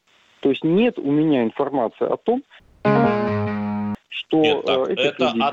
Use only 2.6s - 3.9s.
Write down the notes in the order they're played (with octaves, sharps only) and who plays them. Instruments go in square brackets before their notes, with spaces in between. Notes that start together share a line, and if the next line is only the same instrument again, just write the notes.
[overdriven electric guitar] C#3 [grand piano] G#3
[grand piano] A#3
[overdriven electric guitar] A#2 [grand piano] G#3
[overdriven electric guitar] G#2
G#2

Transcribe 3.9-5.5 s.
что Нет, так, э, это кредитов...